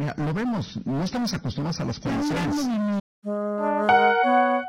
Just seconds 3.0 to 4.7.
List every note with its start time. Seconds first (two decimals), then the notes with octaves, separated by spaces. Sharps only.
3.24 G#3
3.60 D4
3.89 A#4 F#5
4.24 B3 C#5